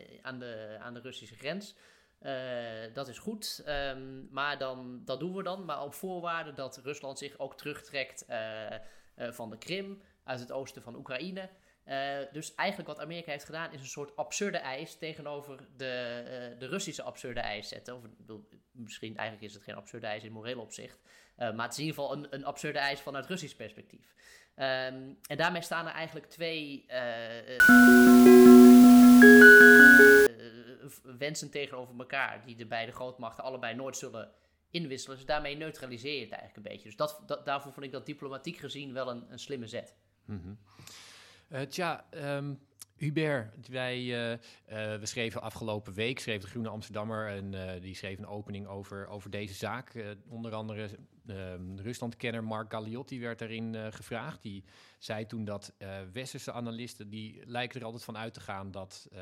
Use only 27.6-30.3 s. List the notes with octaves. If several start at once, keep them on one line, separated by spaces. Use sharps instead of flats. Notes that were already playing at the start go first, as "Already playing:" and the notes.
Already playing: F#6
B3
F#4
B3
F#4
B3
B3
B3
B3
G#4 G#6
G#4 F#6
B3 G#6
G#6
C#4 F#6
G#4 G#6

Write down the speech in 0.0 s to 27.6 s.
aan, de, aan de Russische grens. dat is goed, um, maar dan, dat doen we dan. Maar op voorwaarde dat Rusland zich ook terugtrekt van de Krim, uit het oosten van Oekraïne. Uh, dus eigenlijk wat Amerika heeft gedaan is een soort absurde eis tegenover de, uh, de Russische absurde eis zetten. Of, bedoel, misschien eigenlijk is het geen absurde eis in moreel opzicht. Uh, maar het is in ieder geval een, een absurde eis vanuit Russisch perspectief. Um, en daarmee staan er eigenlijk twee